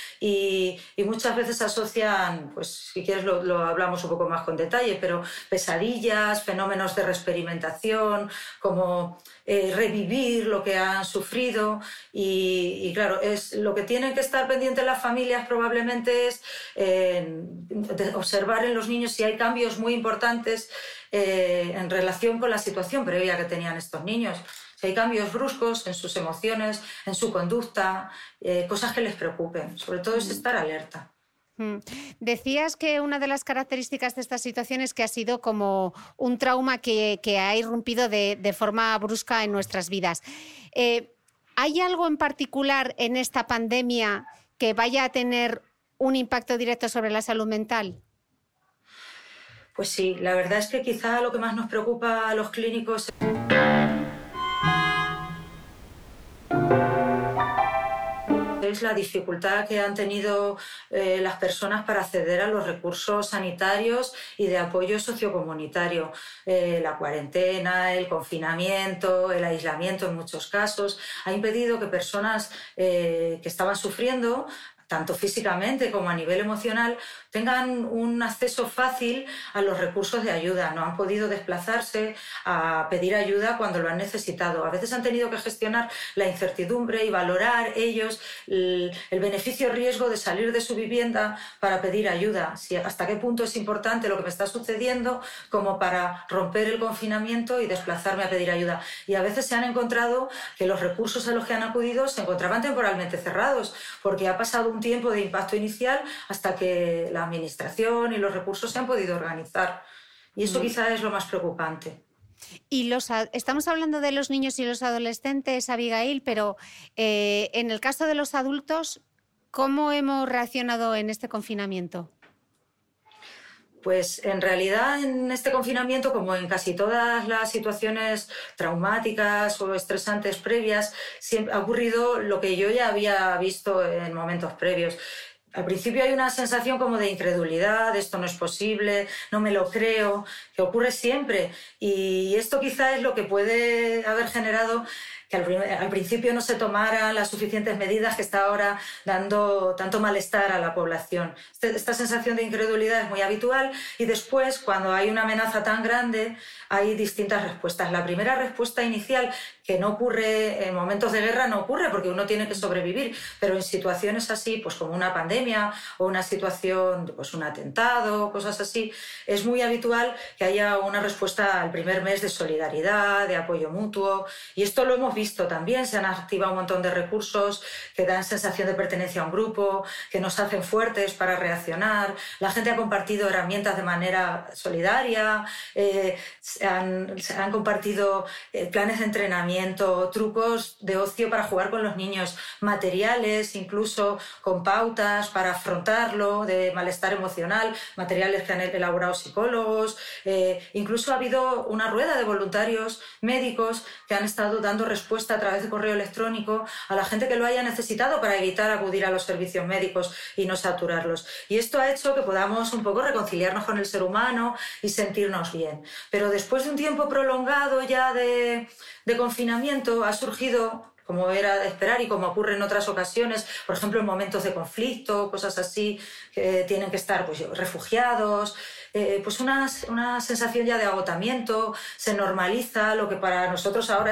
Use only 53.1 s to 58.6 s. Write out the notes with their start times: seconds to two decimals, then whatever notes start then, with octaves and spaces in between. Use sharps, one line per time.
53.21 C#3 F3 A3
53.35 A#2
53.51 D2 C5
53.89 D4 D#4
54.33 F#4 C6
54.63 D#2 E3 G#4 F#5
56.51 B2 D3 F4
56.70 B2 G4 C5 F5
57.36 F#5 A#5 B5 D6 A6
57.57 E5 G5 C6
58.28 G#3 D4 A4